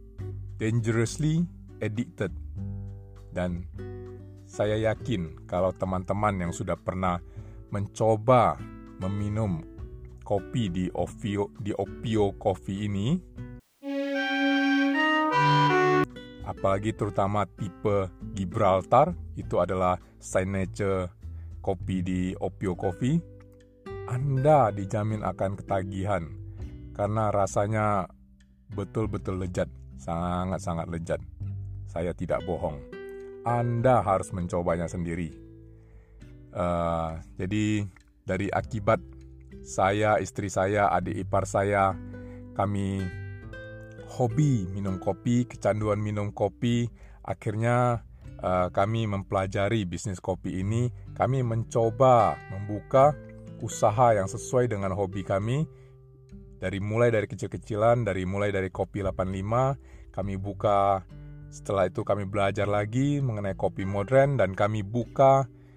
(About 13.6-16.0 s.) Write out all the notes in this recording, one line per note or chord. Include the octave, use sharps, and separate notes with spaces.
C#4
G5
D#4 A#5
D3 G4 B4
D4 F#4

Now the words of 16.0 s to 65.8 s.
apalagi terutama tipe Gibraltar, itu adalah signature kopi di Opio Coffee, Anda dijamin akan ketagihan karena rasanya betul-betul lezat, sangat-sangat lezat. Saya tidak bohong. Anda harus mencobanya sendiri. Uh, jadi dari akibat saya, istri saya, adik ipar saya, kami hobi minum kopi, kecanduan minum kopi. Akhirnya uh, kami mempelajari bisnis kopi ini. Kami mencoba membuka usaha yang sesuai dengan hobi kami. Dari mulai dari kecil-kecilan, dari mulai dari kopi 85, kami buka setelah itu kami belajar lagi mengenai kopi modern dan kami buka